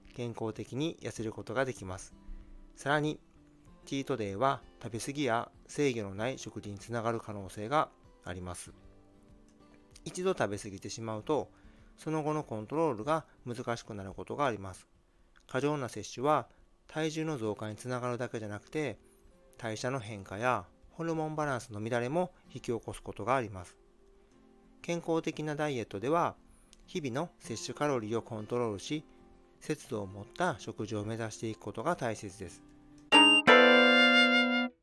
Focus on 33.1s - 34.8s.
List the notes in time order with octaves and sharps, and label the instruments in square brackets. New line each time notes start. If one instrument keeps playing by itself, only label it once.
[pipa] G#3 D4 D#4 [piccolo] F7
[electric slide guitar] B3 C5 D5 [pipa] E4 A4 B4 [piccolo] F5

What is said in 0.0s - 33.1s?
健康的に痩せることができます。さらに、チートデイは食べ過ぎや制御のない食事につながる可能性があります。一度食べ過ぎてしまうとその後のコントロールが難しくなることがあります。過剰な摂取は体重の増加につながるだけじゃなくて、代謝の変化やホルモンバランスの乱れも引き起こすことがあります。健康的なダイエットでは、日々の摂取カロリーをコントロールし、節度を持った食事を目指していくことが大切です。